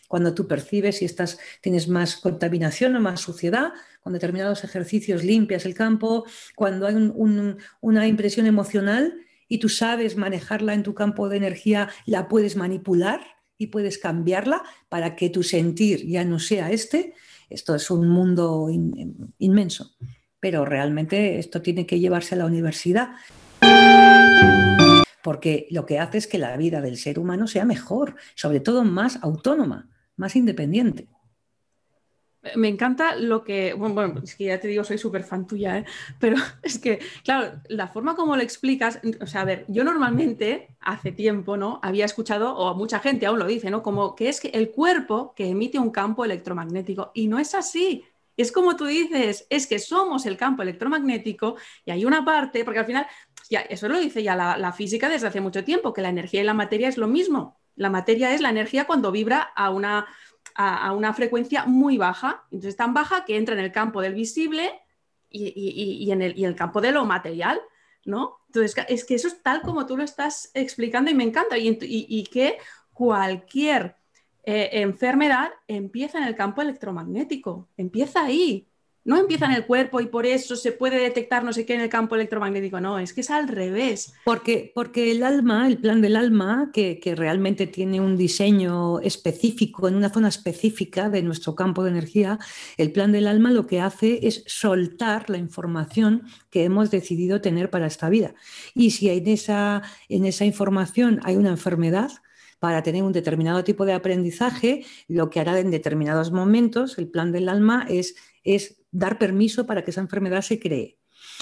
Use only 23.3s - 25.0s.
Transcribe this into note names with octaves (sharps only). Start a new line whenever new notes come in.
A#3 G4 G#4 G5
G2 F#4
E3 D4 F4 D6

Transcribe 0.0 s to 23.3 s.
Cuando tú percibes si estás, tienes más contaminación o más suciedad, con determinados ejercicios limpias el campo, cuando hay una impresión emocional, y tú sabes manejarla en tu campo de energía, la puedes manipular y puedes cambiarla para que tu sentir ya no sea este. Esto es un mundo inmenso. Pero realmente esto tiene que llevarse a la universidad